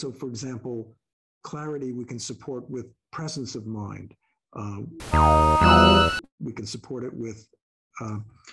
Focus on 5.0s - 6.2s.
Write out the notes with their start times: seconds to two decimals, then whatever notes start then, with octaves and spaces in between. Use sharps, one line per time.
5.13 D#2 D#4
5.61 E2 B2 F3 G3 E6 F#6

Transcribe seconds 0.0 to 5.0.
So, for example, clarity we can support with presence of mind. Uh,